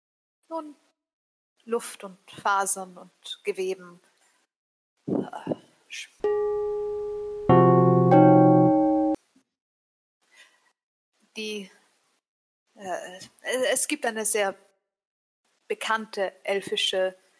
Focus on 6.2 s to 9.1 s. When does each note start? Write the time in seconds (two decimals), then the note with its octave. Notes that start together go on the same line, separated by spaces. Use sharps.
6.24 G#4
7.49 C3 F3 F#4
8.11 D#4 C#5 G5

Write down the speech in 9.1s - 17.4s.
Die äh, es gibt eine sehr bekannte elfische